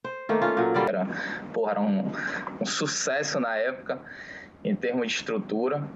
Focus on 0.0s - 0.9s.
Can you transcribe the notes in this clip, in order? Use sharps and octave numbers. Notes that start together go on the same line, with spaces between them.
C5
D#3 A3 A#3
C#4 F4
A#2 F#3
D3 G3 F4 D5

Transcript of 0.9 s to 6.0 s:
era, porra, era um, um sucesso na época em termos de estrutura.